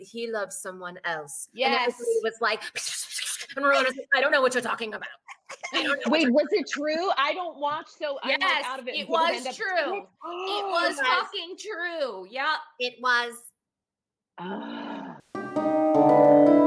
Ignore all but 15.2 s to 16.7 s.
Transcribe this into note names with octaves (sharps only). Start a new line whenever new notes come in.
G4
D#4
D3
B4
D#5
E4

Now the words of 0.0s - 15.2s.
he loves someone else." And Yes. was like, and Ramona's like, "I don't know what you're talking about." I don't know. Wait, was it true? I don't watch, so I'm like Yes, out of it. it was end up- true. It was Yes. fucking true. Yeah, It was. Oh,